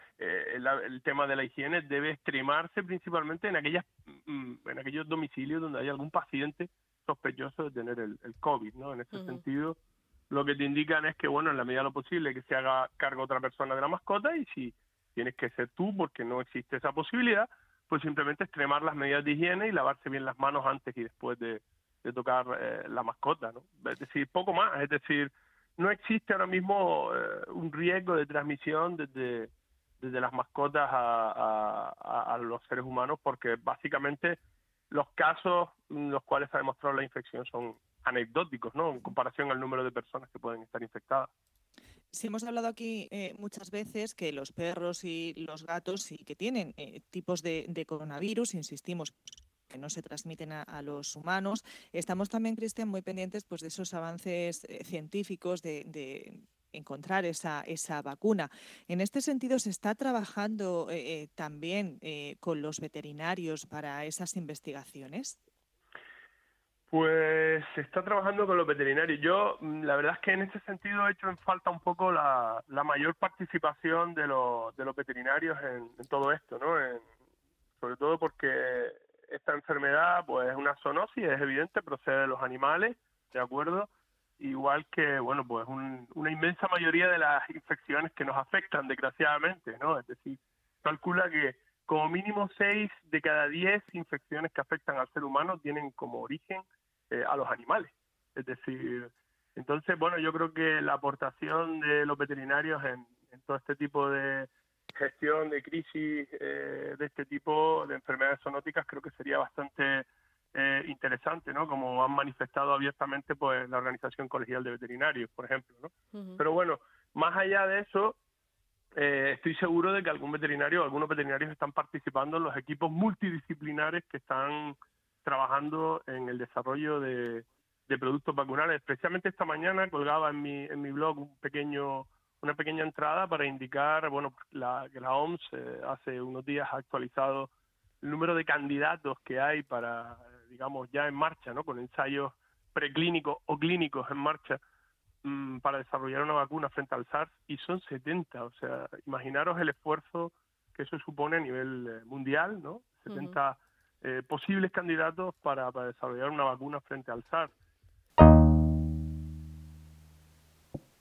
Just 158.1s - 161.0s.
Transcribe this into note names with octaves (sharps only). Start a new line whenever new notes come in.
D#2 D#5 A#5